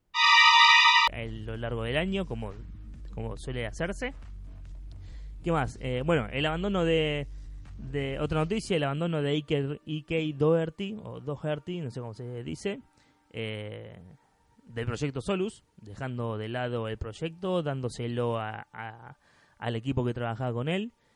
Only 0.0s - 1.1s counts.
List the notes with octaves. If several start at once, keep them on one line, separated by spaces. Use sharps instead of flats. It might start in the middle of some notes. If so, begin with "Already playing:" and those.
A#5 B5 D6 D#6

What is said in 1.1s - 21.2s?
a lo largo del año, como, como suele hacerse. ¿Qué más? Eh, bueno, el abandono de, otra noticia, el abandono de Ike, Doherty, o Doherty, no sé cómo se dice, eh, del proyecto Solus, dejando de lado el proyecto, dándoselo a, al equipo que trabajaba con él.